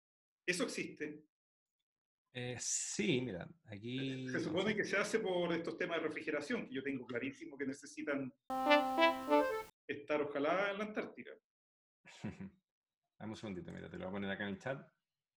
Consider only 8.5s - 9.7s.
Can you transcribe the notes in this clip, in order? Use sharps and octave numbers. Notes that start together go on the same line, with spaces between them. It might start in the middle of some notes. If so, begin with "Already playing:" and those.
Already playing: C4
D4
E4
D4 A4
C5
A4